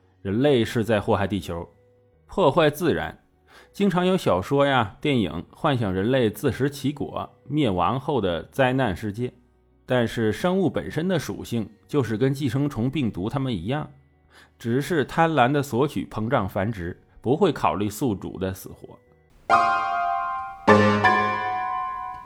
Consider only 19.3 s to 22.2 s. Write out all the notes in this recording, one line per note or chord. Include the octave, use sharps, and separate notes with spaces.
F5 G5 C6 C#6 D#6
G#2 G#4 A4 C5 D6 A6
F#5 B5 C6 G#6 A6 D7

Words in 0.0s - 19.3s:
人类是在祸害地球，破坏自然。经常有小说呀、电影幻想人类自食其果、灭亡后的灾难世界。但是生物本身的属性就是跟寄生虫、病毒它们一样，只是贪婪的索取、膨胀、繁殖，不会考虑宿主的死活。